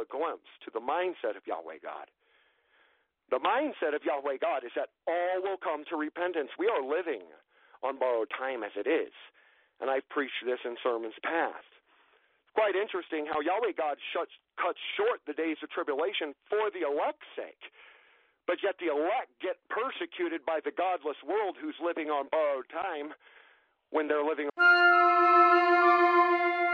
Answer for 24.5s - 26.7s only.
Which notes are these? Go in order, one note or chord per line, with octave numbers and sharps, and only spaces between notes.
F4 F6
E6
E6
F6
D6
C6
C6
F5